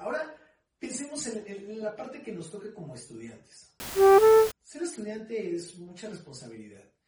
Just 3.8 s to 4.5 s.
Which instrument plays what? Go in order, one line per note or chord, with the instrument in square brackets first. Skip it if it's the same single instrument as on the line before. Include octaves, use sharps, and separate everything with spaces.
[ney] G4
A4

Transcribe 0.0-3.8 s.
Ahora pensemos en, la parte que nos toca como estudiantes.